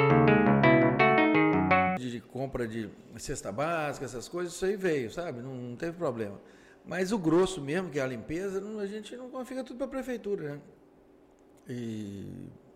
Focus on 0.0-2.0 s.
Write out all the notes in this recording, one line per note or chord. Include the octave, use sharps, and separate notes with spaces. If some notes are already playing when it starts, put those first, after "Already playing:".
Already playing: C#3 A4
D#2
G#3
C#2
B2 E4
C#2
A3 F#4
D#4
D#3 G#4
F#2
F#3 F#4